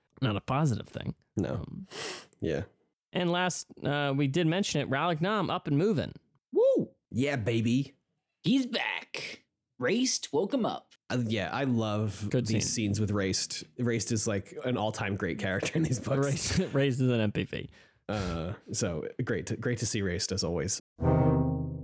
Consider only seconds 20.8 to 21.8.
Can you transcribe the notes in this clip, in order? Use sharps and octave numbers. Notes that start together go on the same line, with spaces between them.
E2 C3 D#3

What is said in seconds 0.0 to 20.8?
not a positive thing. No. Yeah. And last, uh, we did mention it. Rallick Nom up and moving. Woo! Yeah, baby. He's back. Raest woke him up. Uh, yeah, I love Good these scene. scenes with Raest. Raest is like an all-time great character in these books. Raest, raised as an MPV. Uh, so great, to, great to see Raest as always.